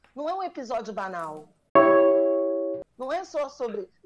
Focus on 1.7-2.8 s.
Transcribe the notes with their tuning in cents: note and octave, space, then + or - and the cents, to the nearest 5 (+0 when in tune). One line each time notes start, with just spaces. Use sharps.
E4 +0 G4 +0 C#5 +0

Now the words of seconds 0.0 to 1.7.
não é um episódio banal.